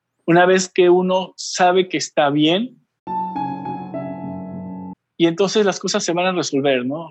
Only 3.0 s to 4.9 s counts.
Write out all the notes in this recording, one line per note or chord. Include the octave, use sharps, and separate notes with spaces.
F#3 A5
C#3 G#5
F#3 G#5
C#3 E5
F#2
F#2